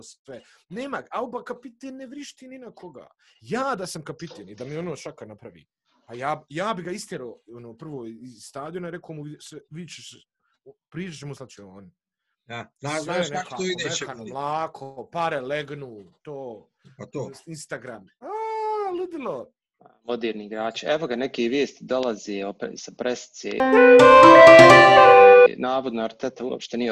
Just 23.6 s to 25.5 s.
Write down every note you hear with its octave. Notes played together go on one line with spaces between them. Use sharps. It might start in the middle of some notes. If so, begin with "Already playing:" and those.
Already playing: C4
A4
B4
D4 C5
E4
E5
G4
F4 C5
G4 D5
D5
C5
B4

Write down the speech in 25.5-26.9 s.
Navodno Arteta uopšte nije